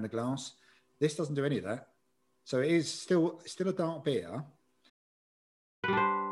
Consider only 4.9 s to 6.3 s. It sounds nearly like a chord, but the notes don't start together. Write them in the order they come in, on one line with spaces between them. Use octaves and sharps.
B4 G3 D4 C5